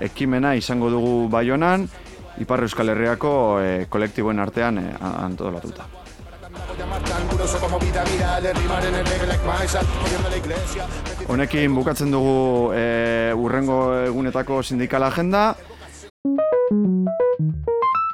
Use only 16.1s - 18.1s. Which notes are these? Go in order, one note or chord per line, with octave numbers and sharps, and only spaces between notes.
C#4
D#5
B4
G#3
F#3
E5
B4
D#3
D2
A#4
C6
E6